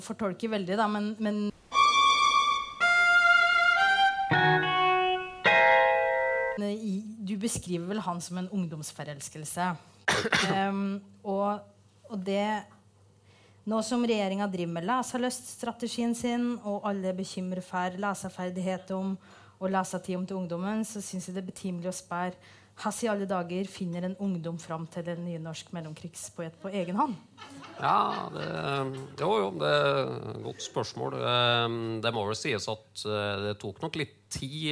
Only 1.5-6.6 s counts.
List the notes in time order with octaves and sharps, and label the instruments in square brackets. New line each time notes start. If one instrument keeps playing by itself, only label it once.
[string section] C#6 D6
[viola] F5
G5
[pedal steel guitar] D#3 F#4 G#5
F#4
A#4 C5 E5 G#5 A#5